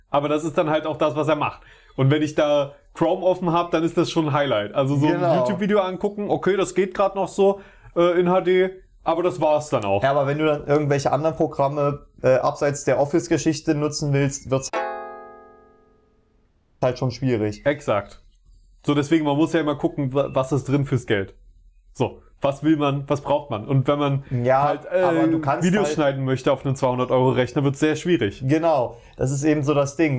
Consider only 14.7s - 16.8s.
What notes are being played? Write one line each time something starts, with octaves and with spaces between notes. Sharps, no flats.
A3 C4 F#4 G#4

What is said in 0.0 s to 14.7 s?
Aber das ist dann halt auch das, was er macht. Und wenn ich da Chrome offen habe, dann ist das schon ein Highlight. Also so ein Genau. YouTube-Video angucken, okay, das geht gerade noch so äh, in HD, aber das war's dann auch. Ja, aber wenn du dann irgendwelche anderen Programme äh, abseits der Office-Geschichte nutzen willst, wird's